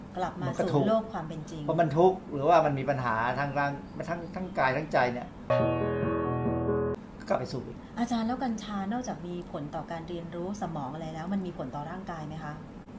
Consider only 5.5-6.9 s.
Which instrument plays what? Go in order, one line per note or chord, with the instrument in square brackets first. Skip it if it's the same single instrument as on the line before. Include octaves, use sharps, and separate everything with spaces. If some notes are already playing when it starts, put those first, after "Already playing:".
Already playing: [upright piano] B2 C#5 D#5
E2
G#3
E2
B2
E2
G#3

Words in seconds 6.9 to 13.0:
ก็กลับไปสูบอีกอาจารย์แล้วกัญชานอกจากมีผลต่อการเรียนรู้สมองอะไรแล้ว มันมีผลต่อร่างกายไหมคะ